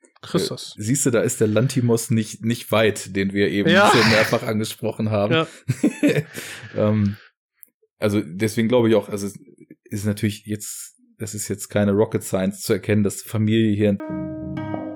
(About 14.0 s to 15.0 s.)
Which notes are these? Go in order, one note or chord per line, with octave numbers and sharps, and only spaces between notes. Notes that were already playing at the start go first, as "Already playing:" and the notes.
Already playing: D#4
E2 C#3 F#3
E1
E2 C#3 F#3
G#2 D#4
E3
C4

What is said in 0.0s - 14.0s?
Christus. Äh, siehst du, da ist der Lantimos nicht, nicht weit, den wir eben Ja. schon mehrfach angesprochen haben. Ja. ähm, also deswegen glaube ich auch, also es ist natürlich jetzt, das ist jetzt keine Rocket Science zu erkennen, dass Familie hier ein